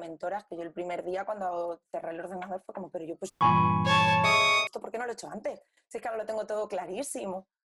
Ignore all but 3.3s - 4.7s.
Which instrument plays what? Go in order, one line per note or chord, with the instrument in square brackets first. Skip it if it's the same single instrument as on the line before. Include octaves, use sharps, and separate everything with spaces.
[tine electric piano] G2 A#2 E3 [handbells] G#5 B5 C#6
[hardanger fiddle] C#5 A5
[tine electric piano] G#4 D#5 E5 [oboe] C#6 [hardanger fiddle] D#6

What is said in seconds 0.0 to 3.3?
mentora, que yo el primer día cuando cerré el ordenador fue como, pero yo, pues